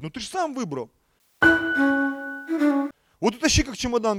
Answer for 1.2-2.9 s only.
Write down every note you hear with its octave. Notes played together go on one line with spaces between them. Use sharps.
E4 F#6
C#4
E4
D4
C#4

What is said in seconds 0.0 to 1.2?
ну ты же сам выбрал.